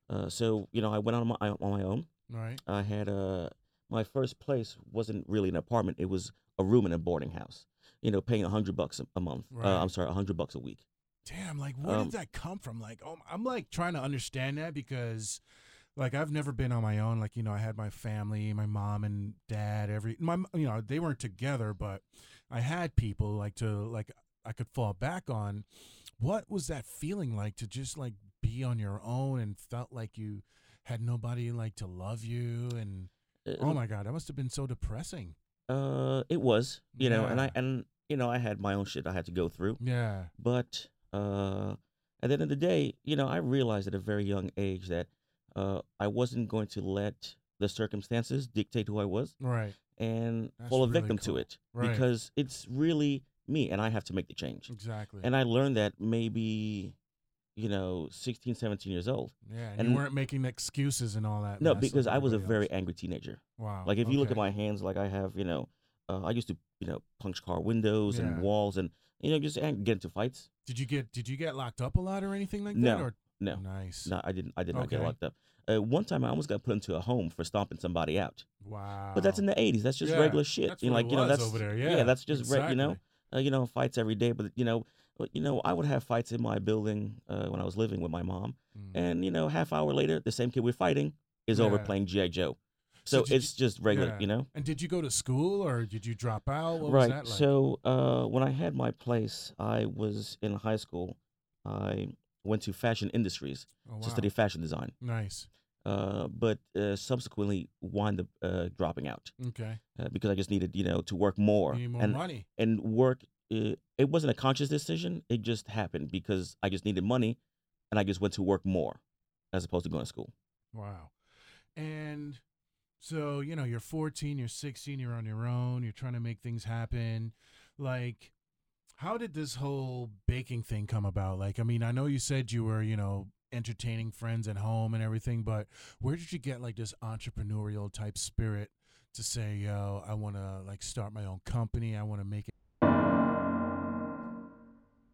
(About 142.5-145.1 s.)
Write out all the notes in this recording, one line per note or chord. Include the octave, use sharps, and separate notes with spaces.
F#1 B1 D#3 D5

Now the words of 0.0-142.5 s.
Uh, so you know, I went on my on my own. Right. I had a my first place wasn't really an apartment; it was a room in a boarding house. You know, paying a hundred bucks a, a month. Right. Uh, I'm sorry, a hundred bucks a week. Damn. Like, where Um, did that come from? Like, oh, I'm like trying to understand that because, like, I've never been on my own. Like, you know, I had my family, my mom and dad. Every my, you know, they weren't together, but I had people like to like I could fall back on. What was that feeling like to just like be on your own and felt like you had nobody like to love you and oh my god, that must have been so depressing. Uh, it was, you know, and I and you know, I had my own shit I had to go through. Yeah. But uh, at the end of the day, you know, I realized at a very young age that uh, I wasn't going to let the circumstances dictate who I was Right. and That's fall a really victim cool. to it Right. because it's really me and I have to make the change. Exactly. And I learned that maybe, you know, 16, 17 years old. yeah, and, and- you weren't making excuses and all that. No, because I was a everybody very angry teenager. wow. Like if you look at my hands, like I have, you know, uh, I used to, you know, punch car windows Yeah. and walls and, you know, just get into fights. Did you get did you get locked up a lot or anything like No, that? Or No, nice. no, I didn't. I did not get locked up. Uh, one time, I almost got put into a home for stomping somebody out. Wow. But that's in the '80s. That's just Yeah, regular shit. That's you know, like you know, that's over there. Yeah. yeah that's just re- you know, uh, you know, fights every day. But you know, you know, I would have fights in my building uh, when I was living with my mom, Mm. and you know, half hour later, the same kid we're fighting is over playing GI Joe. So So, it's just regular, yeah. you know. And did you go to school or did you drop out? What was right. that like? So uh, when I had my place, I was in high school. I went to fashion industries oh, wow. to study fashion design, Nice. uh, but uh, subsequently wound up uh, dropping out Okay. uh, because I just needed, you know, to work more You need more and money. and work. Uh, it wasn't a conscious decision; it just happened because I just needed money, and I just went to work more as opposed to going to school. Wow. And so, you know, you're 14, you're 16, you're on your own, you're trying to make things happen. Like, how did this whole baking thing come about? Like, I mean, I know you said you were, you know, entertaining friends at home and everything, but where did you get like this entrepreneurial type spirit to say, yo, I want to like start my own company, I want to make